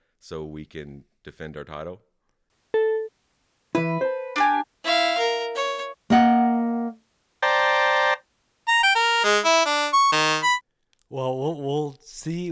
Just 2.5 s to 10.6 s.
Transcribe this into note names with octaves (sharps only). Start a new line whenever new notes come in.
A4
E3 E4 B4
C5 A5
D4 G4 G#5
E4 F5
A#4
C#5
A#3 A#4 D#5 F#5
C5 D5 G5 A5 A#5
A#5
G5
A#4
G#3
E4
D4
C#6
D#3
B5